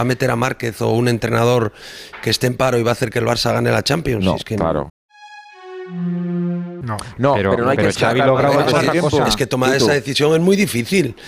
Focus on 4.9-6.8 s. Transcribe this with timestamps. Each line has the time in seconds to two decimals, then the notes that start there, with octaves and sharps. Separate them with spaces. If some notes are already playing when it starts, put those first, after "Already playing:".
5.08 G#5
5.47 F#4
5.84 F3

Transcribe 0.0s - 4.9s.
¿Va a meter a Márquez o un entrenador que esté en paro y va a hacer que el Barça gane la Champions? No, es que claro.